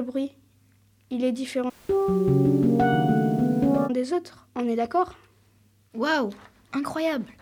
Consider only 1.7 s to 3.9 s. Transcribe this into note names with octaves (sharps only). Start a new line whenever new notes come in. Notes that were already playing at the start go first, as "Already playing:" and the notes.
G4
F#3
C#3
D4
A#3
F#5
D#3
A3
B3
C#4
D5